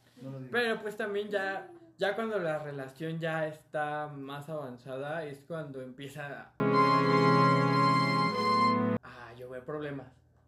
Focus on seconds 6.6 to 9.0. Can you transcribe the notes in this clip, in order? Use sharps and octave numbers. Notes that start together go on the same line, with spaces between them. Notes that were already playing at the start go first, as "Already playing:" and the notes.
Already playing: C3 E3 G#3 C#4
C6
C6
C6
A2 F#3 B3 C6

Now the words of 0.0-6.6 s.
No lo digas. Pero pues también ya Ya cuando la relación ya está más avanzada es cuando empieza